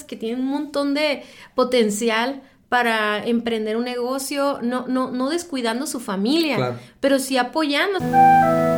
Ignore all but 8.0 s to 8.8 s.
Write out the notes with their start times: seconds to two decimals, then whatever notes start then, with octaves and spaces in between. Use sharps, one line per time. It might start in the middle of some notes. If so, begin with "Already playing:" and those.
Already playing: A2 E3 B3
8.11 G5
8.41 E5